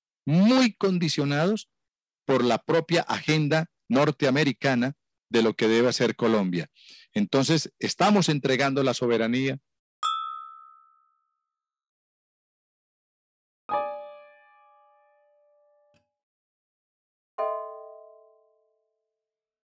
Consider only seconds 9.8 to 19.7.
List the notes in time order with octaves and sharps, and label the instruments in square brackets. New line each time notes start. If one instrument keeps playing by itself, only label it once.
[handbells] D#6 E6
[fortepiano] D5 G#5 D#6
[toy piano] A4 D#5 E5 G5 C6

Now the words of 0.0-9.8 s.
muy condicionados por la propia agenda norteamericana de lo que debe hacer Colombia. Entonces, estamos entregando la soberanía,